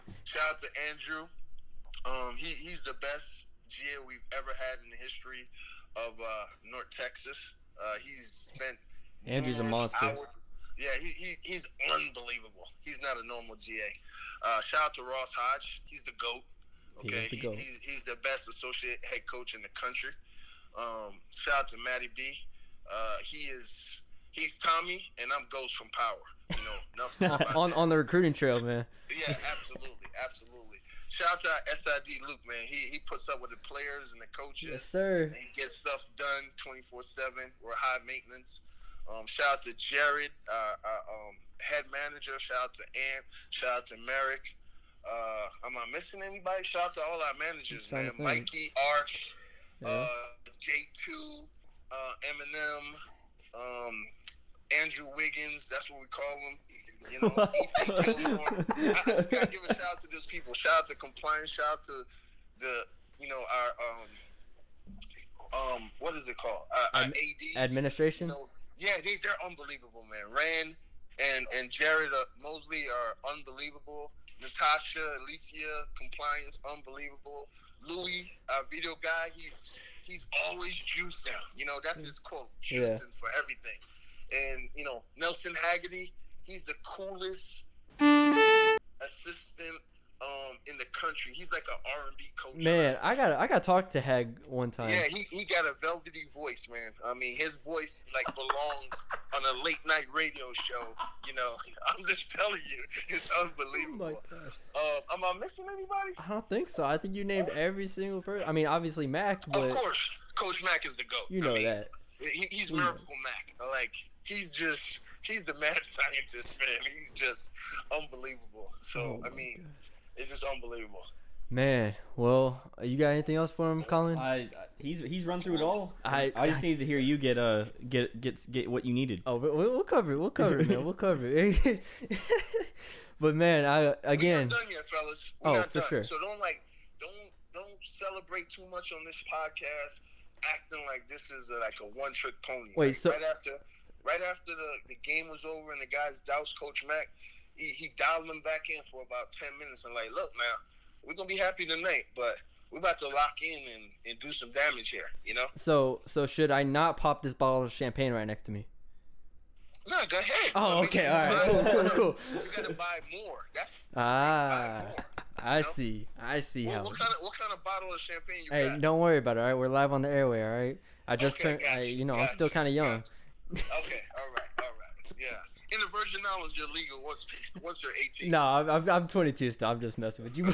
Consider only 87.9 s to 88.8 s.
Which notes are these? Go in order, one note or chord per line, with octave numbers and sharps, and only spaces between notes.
D4
A4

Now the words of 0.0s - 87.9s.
Shout out to Andrew. Um, he, he's the best GA we've ever had in the history of uh, North Texas. Uh, he's spent Andrew's a monster. hours- Yeah, he, he, he's unbelievable. He's not a normal GA. Uh, shout out to Ross Hodge. He's the GOAT. Okay, is the he, he's, he's the best associate head coach in the country. Um, shout out to Matty B. Uh, he is he's Tommy, and I'm Ghost from Power. You know, enough said about on that. on the recruiting trail, man. Yeah, absolutely, absolutely. Shout out to our SID Luke, man. He he puts up with the players and the coaches. Yes, sir. And he gets stuff done 24 7. We're high maintenance. Um, shout out to Jared, uh, our um, head manager. Shout out to Ant. Shout out to Merrick. Uh, am I missing anybody? Shout out to all our managers, man. Mikey, Arch, Yeah. uh, J2, uh, Eminem, um, Andrew Wiggins. That's what we call him. You know, I, I just gotta give a shout out to those people. Shout out to compliance. Shout out to the, you know, our um, um, what is it called? Uh, our Ad- ADs. Administration. You know, yeah, they they're unbelievable, man. Rand and and Jared uh, Mosley are unbelievable. Natasha, Alicia, compliance, unbelievable. Louis, our video guy, he's he's always juicing. You know, that's his quote, Yeah. juicing for everything. And you know, Nelson Haggerty, he's the coolest